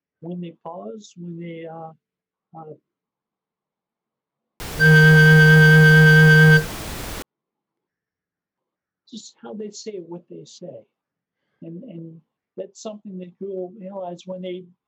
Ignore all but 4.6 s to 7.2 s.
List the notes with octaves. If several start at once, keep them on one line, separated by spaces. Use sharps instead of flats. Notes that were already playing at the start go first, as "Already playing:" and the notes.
D#3 G6